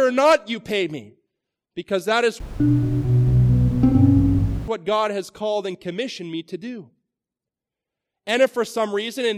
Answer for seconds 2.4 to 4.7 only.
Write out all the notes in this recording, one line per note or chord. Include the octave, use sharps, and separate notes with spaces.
B2 D4
B2
B2
B1
B2
B2
C4
G2 C#4
A1
A1